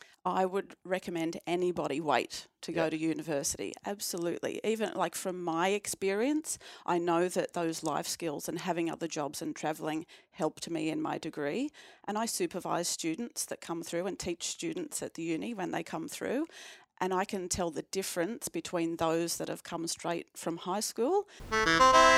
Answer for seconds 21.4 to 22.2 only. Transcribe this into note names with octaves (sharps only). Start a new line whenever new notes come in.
A3
E3
C4
C4 E4